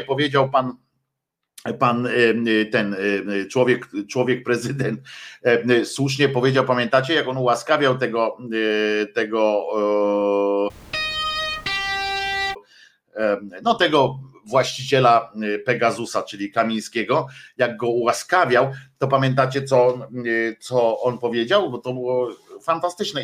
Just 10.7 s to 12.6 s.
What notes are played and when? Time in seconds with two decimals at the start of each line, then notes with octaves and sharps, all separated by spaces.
10.94 D#5
11.66 G4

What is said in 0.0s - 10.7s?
powiedział pan pan y, y, ten człowiek, człowiek prezydent słusznie powiedział, pamiętacie, jak on ułaskawiał tego, tego